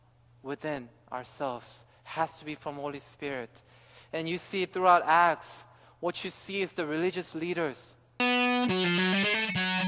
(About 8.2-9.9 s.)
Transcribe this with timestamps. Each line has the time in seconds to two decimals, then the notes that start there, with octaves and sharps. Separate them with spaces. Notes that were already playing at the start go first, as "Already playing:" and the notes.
Already playing: B3
8.69 F#3
8.84 F3
8.98 F#3
9.13 G3
9.23 G#3
9.34 A3
9.56 F#3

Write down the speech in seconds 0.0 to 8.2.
within ourselves. It has to be from Holy Spirit. And you see throughout Acts, what you see is the religious leaders,